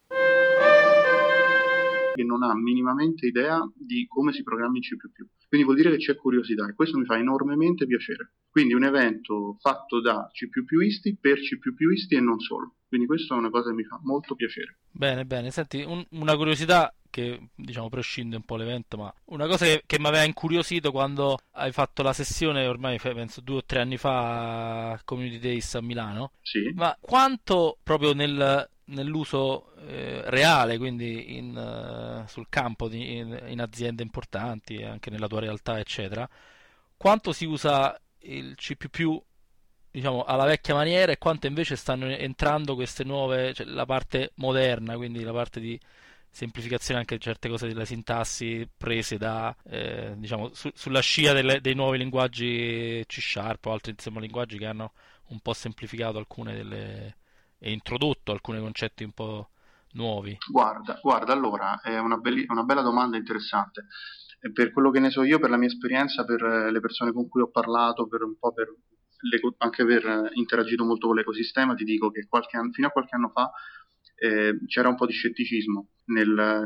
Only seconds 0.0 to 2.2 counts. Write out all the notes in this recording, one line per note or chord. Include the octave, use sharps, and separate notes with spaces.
C5
D5
C5